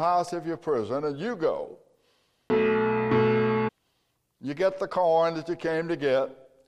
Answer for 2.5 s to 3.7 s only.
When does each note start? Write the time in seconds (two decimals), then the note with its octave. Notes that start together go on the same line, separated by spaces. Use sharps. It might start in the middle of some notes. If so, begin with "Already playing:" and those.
Already playing: B1 B2 A3
3.11 B2 A3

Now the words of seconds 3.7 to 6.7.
You get the corn that you came to get,